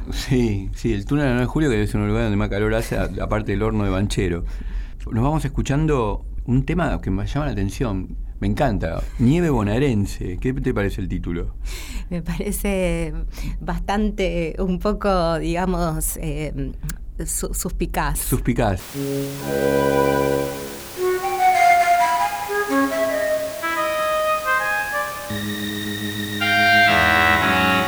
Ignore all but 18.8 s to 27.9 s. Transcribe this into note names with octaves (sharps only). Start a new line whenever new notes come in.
C#3
C#2 B4 G5
F#4
G5
F#5
F5
F5
B5
G#5
G#4
C#4
E5
D#5
E4
D#5
C5
G#5
D5
G#2 A#6
F5 G5
E2 E5
F#3 C#4